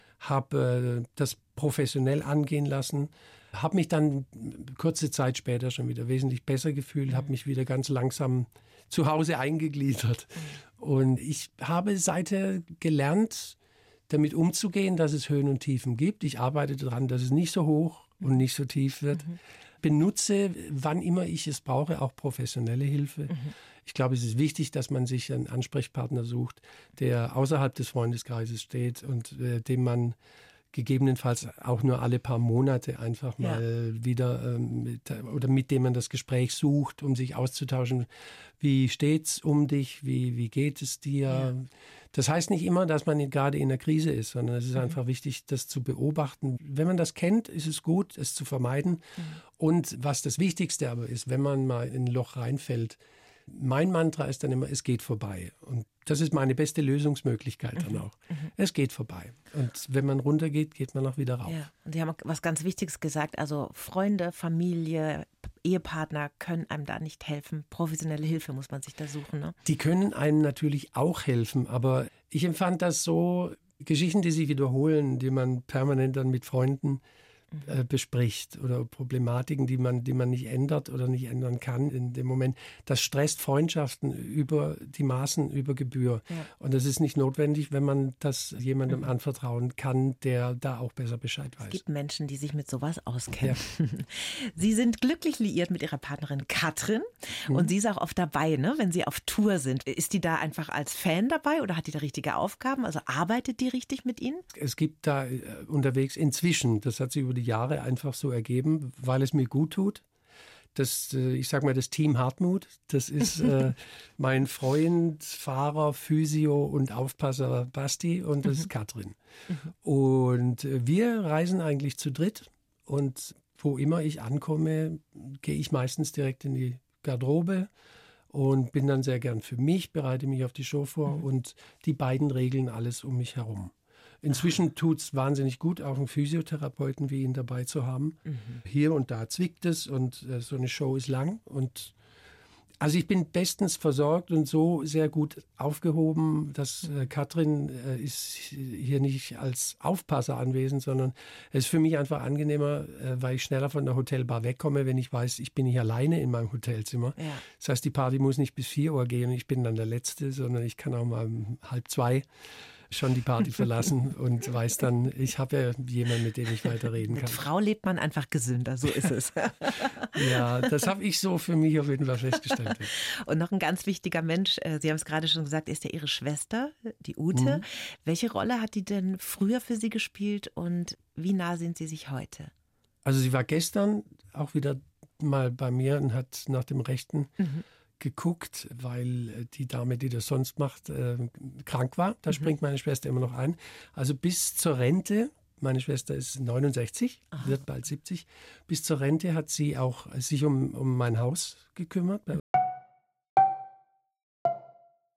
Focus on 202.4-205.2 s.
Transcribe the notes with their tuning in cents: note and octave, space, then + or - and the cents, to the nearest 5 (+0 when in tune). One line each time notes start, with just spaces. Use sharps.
F#5 +0
G5 -20
F5 -30